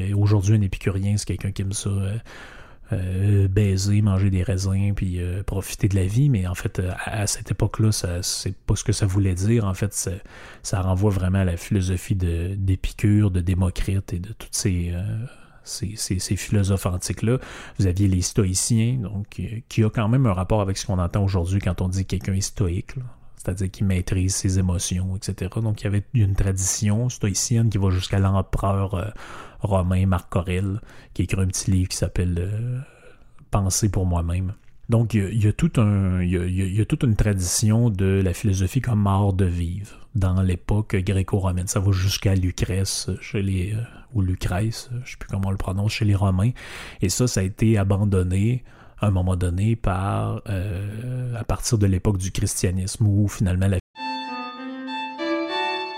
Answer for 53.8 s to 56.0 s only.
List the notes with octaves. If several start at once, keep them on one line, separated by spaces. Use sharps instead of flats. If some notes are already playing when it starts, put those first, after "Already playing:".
C4 A5
B3
C4
A5
E4 D5
F#4 A5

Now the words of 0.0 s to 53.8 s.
aujourd'hui un épicurien c'est quelqu'un qui aime ça euh, baiser, manger des raisins, puis euh, profiter de la vie, mais en fait, euh, à, cette époque-là, c'est pas ce que ça voulait dire. En fait, ça, renvoie vraiment à la philosophie d'Épicure, de, Démocrite et de toutes ces, ces, ces, philosophes antiques-là. Vous aviez les stoïciens, donc qui a quand même un rapport avec ce qu'on entend aujourd'hui quand on dit quelqu'un est stoïque. C'est-à-dire qu'il maîtrise ses émotions, etc. Donc il y avait une tradition stoïcienne qui va jusqu'à l'empereur romain Marc Aurèle, qui écrit un petit livre qui s'appelle euh, Penser pour moi-même. Donc, il y, a, toute une tradition de la philosophie comme art de vivre dans l'époque gréco-romaine. Ça va jusqu'à Lucrèce chez les, euh, ou Lucrèce, je sais plus comment on le prononce, chez les Romains. Et ça, ça a été abandonné à un moment donné par euh, à partir de l'époque du christianisme où finalement la